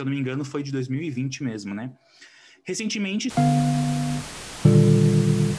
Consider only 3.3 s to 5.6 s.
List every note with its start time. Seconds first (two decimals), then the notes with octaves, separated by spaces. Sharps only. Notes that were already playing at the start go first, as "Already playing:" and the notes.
3.37 D3 B3 F5
4.65 A#2 D3 D#3 G3 F4 A4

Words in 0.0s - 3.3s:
eu não me engano foi de 2020 mesmo, né? Recentemente,